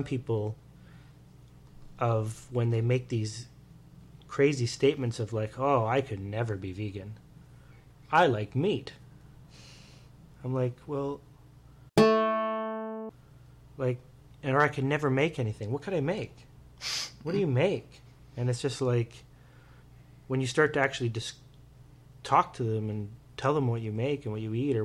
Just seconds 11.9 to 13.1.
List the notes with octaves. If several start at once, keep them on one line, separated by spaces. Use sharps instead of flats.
A3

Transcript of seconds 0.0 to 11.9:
people of when they make these crazy statements of like, "Oh, I could never be vegan. I like meat." I'm like, well,